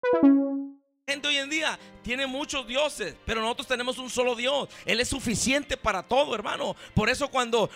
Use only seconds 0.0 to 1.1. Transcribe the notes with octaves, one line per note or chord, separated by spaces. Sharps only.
B4
E4
C#4